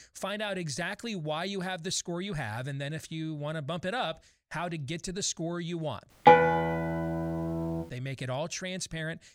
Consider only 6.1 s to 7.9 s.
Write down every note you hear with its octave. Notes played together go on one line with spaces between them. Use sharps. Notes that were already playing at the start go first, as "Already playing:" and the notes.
E2 B4 G#5